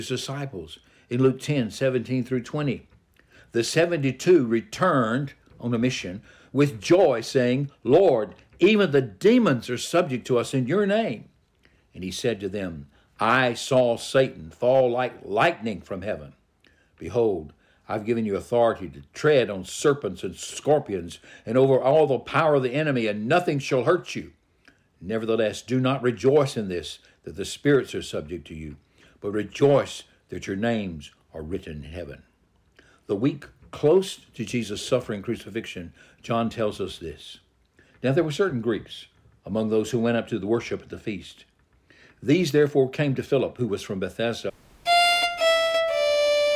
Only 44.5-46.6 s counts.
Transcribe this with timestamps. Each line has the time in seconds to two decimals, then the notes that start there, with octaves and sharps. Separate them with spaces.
44.87 F5
45.39 E5
45.91 D5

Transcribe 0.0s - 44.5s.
his disciples in Luke 10 17 through 20. The 72 returned on a mission with joy, saying, Lord, even the demons are subject to us in your name. And he said to them, I saw Satan fall like lightning from heaven. Behold, I've given you authority to tread on serpents and scorpions and over all the power of the enemy, and nothing shall hurt you. Nevertheless, do not rejoice in this, that the spirits are subject to you, but rejoice that your names are written in heaven. The week close to Jesus' suffering crucifixion, John tells us this. Now there were certain Greeks among those who went up to the worship at the feast. These therefore came to Philip, who was from Bethsaida